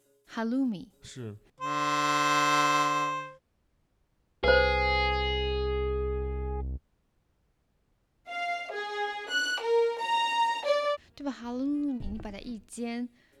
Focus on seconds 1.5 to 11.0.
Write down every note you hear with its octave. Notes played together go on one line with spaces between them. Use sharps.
D3 C5
C2 G#4 B4 C5
F5
G#4
F#6
A#4
A#5
D5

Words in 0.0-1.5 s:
halloumi，是